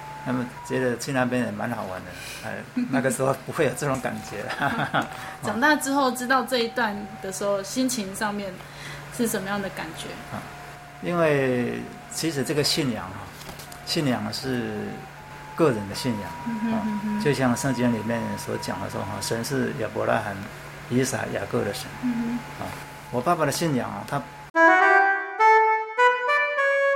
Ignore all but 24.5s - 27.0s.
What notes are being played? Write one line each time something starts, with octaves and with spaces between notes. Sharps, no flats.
E4
F#4
G4
A4
B4
D5
C#5